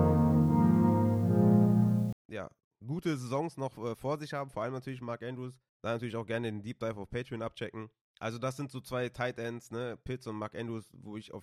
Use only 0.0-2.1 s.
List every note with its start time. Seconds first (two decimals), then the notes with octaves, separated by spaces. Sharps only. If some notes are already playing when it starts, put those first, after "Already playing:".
Already playing: F2 D#3 A#3
0.45 G#2 F3 A#3
1.20 A#2 F3 G#3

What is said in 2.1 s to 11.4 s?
ja, gute Saisons noch äh, vor sich haben, vor allem natürlich Mark Andrews. Da natürlich auch gerne den Deep Dive auf Patreon abchecken. Also das sind so zwei Tight Ends, ne, Pitts und Mark Andrews, wo ich auf